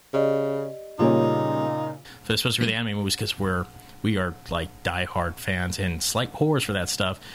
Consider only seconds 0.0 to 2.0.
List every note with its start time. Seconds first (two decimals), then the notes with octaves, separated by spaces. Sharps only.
0.14 C#3 G4 D5 D#5
0.99 A#2 C#3 G3 A#3 C#4 D#4 F4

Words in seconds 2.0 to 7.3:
especially for the anime movies, because we're we are like diehard fans and slight whores for that stuff.